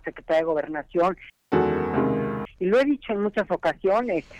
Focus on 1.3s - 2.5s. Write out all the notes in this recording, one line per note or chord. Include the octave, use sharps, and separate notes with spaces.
F#1 E2 D#3 G#3 F#4 A4
C#2 C3 D#3 G#3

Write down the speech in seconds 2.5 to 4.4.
y lo he dicho en muchas ocasiones,